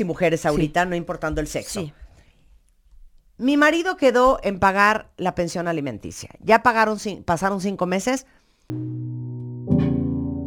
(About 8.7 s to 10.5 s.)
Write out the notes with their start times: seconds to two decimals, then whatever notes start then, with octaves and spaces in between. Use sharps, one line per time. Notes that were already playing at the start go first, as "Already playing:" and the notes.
Already playing: B2 D#4
9.67 E2 C#3 G3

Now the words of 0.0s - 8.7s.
mujeres ahorita, no importando el sexo. Sí. Mi marido quedó en pagar la pensión alimenticia. Ya pagaron, pasaron cinco meses